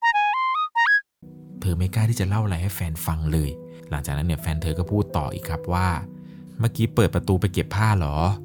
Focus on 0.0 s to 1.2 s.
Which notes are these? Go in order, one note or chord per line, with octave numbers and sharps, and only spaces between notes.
A#5
G#5
C6
D#6
A#5
G#6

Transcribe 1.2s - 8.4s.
เธอไม่กล้าที่จะเล่าอะไรให้แฟนฟังเลยหลังจากนั้นเนี่ยแฟนเธอก็พูดต่ออีกครับว่าเมื่อกี้เปิดประตูไปเก็บผ้าเหรอ